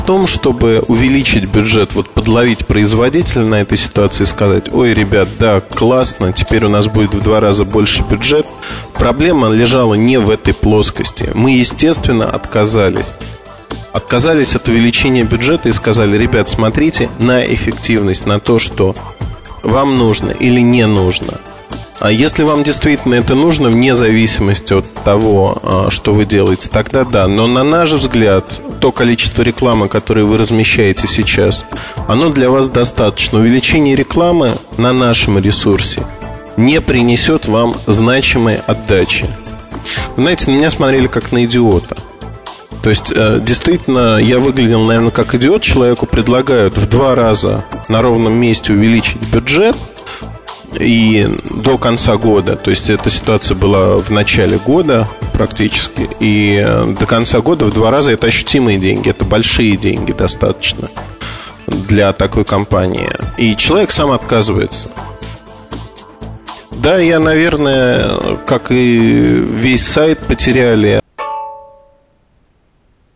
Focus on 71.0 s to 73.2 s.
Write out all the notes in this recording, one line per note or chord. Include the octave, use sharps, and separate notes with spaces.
A4 C#5 D5 A5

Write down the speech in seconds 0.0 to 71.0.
том, чтобы увеличить бюджет, вот подловить производителя на этой ситуации и сказать, ой, ребят, да, классно, теперь у нас будет в два раза больше бюджет. Проблема лежала не в этой плоскости. Мы, естественно, отказались отказались от увеличения бюджета и сказали, ребят, смотрите на эффективность, на то, что вам нужно или не нужно. А если вам действительно это нужно, вне зависимости от того, а, что вы делаете, тогда да. Но на наш взгляд, то количество рекламы, которое вы размещаете сейчас, оно для вас достаточно. Увеличение рекламы на нашем ресурсе не принесет вам значимой отдачи. Знаете, на меня смотрели как на идиота. То есть, э, действительно, я выглядел, наверное, как идиот. Человеку предлагают в два раза на ровном месте увеличить бюджет и до конца года, то есть эта ситуация была в начале года практически, и э, до конца года в два раза это ощутимые деньги, это большие деньги достаточно для такой компании. И человек сам отказывается. Да, я, наверное, как и весь сайт, потеряли